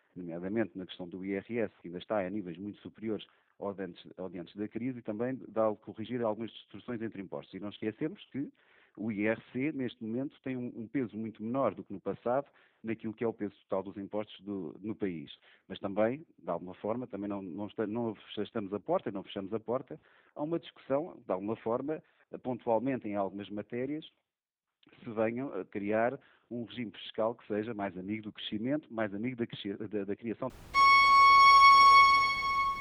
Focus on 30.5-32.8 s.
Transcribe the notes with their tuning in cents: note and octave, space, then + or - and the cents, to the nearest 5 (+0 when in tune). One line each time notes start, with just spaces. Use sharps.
C#6 -5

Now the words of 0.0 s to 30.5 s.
nomeadamente na questão do IRS, que ainda está a níveis muito superiores ao de antes, ao de antes da crise, e também de corrigir algumas distorções entre impostos. E não esquecemos que o IRC, neste momento, tem um, um, peso muito menor do que no passado naquilo que é o peso total dos impostos do, no país. Mas também, de alguma forma, também não, não, está, não a porta, não fechamos a porta, a uma discussão, de alguma forma, pontualmente em algumas matérias, se venham a criar um regime fiscal que seja mais amigo do crescimento, mais amigo da, da, da criação